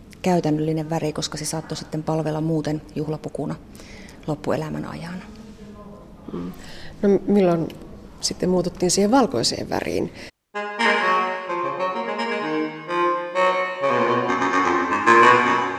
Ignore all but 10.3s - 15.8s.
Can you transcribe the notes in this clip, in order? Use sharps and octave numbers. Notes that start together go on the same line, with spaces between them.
G#3
A#3
G#3
F#3
F3
C#3
F#3
A#3
G#3
A#3
G#3
D#3
F3
F#3
C#3
B2
A#2
B2
F#2
F#2
F#2
F2
G#2
A#2
B2
F#2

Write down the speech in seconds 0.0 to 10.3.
käytännöllinen väri, koska se saattoi sitten palvella muuten juhlapukuna loppuelämän ajan. Mm. No, milloin sitten muututtiin siihen valkoiseen väriin?